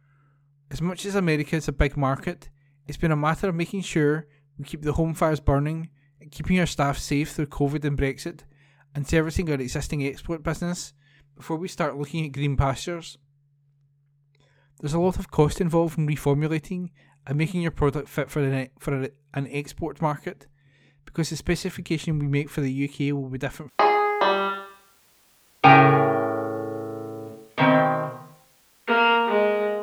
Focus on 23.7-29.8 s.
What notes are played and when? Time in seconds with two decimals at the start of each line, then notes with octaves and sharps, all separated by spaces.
23.79 G#4
24.21 G3
25.64 A2 C#3 A#4 G5 G#5
27.58 B2 D#3 C4
28.87 A#3
29.27 G#3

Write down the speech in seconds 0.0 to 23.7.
As much as America is a big market, it's been a matter of making sure we keep the home fires burning, and keeping our staff safe through COVID and Brexit, and servicing our existing export business before we start looking at green pastures. There's a lot of cost involved in reformulating and making your product fit for an, for an export market because the specification we make for the UK will be different